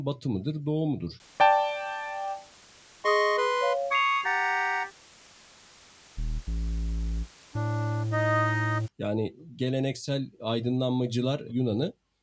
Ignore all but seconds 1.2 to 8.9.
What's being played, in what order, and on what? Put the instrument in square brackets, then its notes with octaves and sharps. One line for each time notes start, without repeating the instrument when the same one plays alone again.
[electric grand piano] D5 G5 A5
[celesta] G#4 D#6 [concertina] D#5 C6 C#6
[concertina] B4 C6
[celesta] C#5 F5
[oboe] C#6 [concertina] D#6 [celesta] G#6 C7 F7
[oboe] G4 [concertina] F#5 A#5 [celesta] A6
[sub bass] D#1
A1
[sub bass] A2 [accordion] D4
[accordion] D#4 D#5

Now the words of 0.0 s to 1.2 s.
Batı mıdır, doğu mudur?